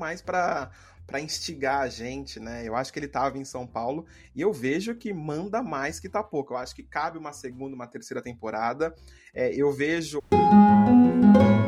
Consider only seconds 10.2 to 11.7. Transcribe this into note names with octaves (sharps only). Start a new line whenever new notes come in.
F3 G#4
G#3
A2
B3
F3
G#3
C5
A2 C#5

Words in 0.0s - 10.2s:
mais para para instigar a gente, né? Eu acho que ele estava em São Paulo e eu vejo que manda mais que tá pouco. Eu acho que cabe uma segunda, uma terceira temporada. É, eu vejo